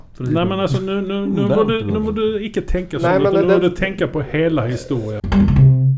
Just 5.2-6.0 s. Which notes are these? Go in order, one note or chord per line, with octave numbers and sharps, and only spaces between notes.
F#2
G3
E2
B2
C3